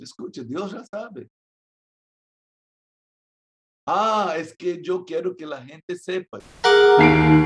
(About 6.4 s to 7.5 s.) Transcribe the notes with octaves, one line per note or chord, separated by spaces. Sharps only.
G#4 A#4 F#5 D6
D#2 D#3 D#4 C7 D7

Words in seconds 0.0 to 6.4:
Escuche, Dios ya sabe. Ah, es que yo quiero que la gente sepa.